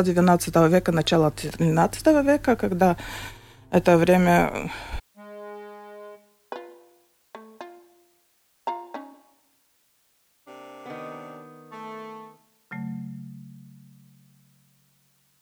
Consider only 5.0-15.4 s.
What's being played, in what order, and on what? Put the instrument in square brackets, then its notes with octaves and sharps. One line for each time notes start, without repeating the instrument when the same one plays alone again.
[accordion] G#3
[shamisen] F4 B4
A3
F4
F4 F5 A#5
C#4 D#4
[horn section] C3 A#3 D4
[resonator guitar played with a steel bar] D#3 B3
[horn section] A3
[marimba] C#3 F#3 A3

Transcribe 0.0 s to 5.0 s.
19 века, начала 13 века, когда это время